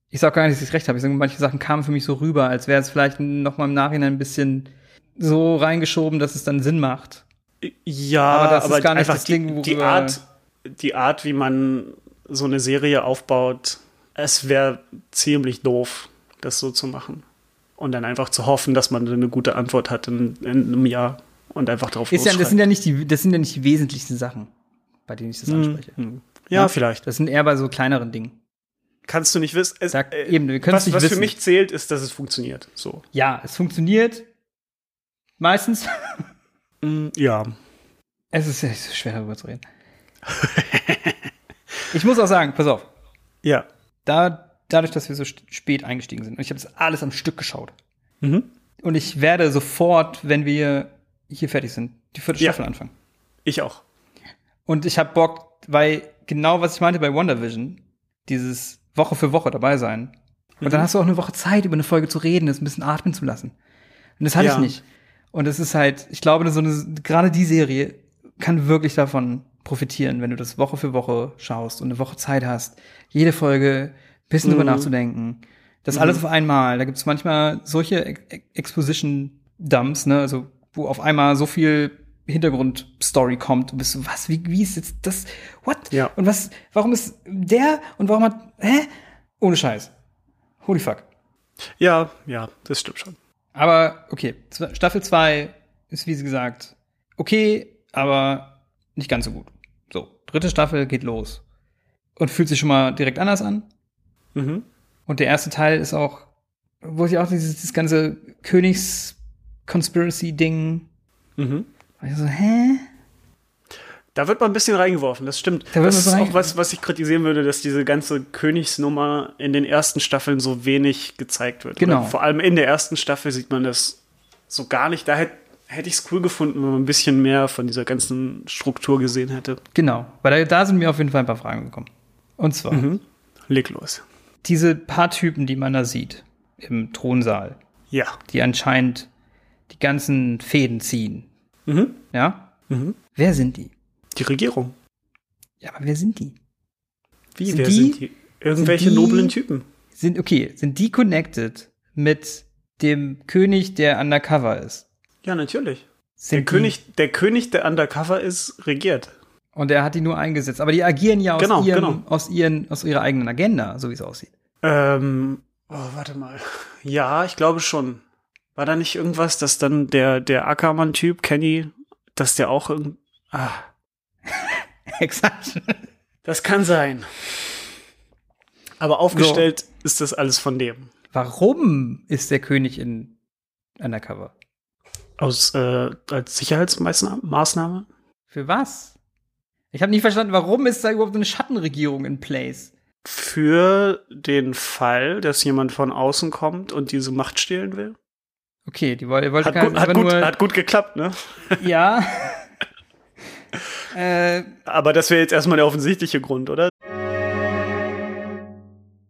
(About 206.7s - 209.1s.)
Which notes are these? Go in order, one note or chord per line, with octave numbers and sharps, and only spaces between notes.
G2 G#3 F#4 G#4 C#5 D#5